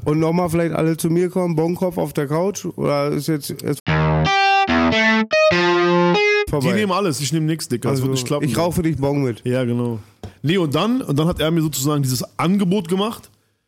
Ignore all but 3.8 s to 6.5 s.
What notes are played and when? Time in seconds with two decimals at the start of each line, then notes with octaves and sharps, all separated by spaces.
3.88 D#2
4.26 G4
4.69 E2
4.92 A3
5.33 D#5
5.52 F3
6.14 G#4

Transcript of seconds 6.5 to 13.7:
vorbei? Die nehmen alles, ich nehme nichts, Dicker. das also, wird nicht klappen. ich rauche für dich Bon mit. Ja, genau. Nee, und dann, und dann hat er mir sozusagen dieses Angebot gemacht,